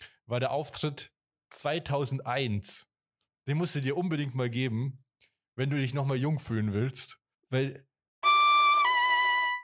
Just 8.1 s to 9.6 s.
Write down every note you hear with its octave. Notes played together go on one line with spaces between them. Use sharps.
D6
B5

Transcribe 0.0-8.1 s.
war der Auftritt 2001. Den musst du dir unbedingt mal geben, wenn du dich noch mal jung fühlen willst, weil